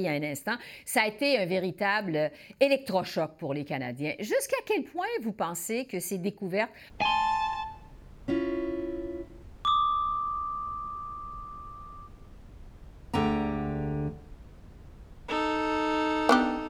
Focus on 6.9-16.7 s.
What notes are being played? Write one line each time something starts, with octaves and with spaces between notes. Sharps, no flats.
G#5 A5 C6
C#4 E4 F4
D6 D#6
D2 D3 G#3 G4 A#5
D#4 A4
B3 D4 G4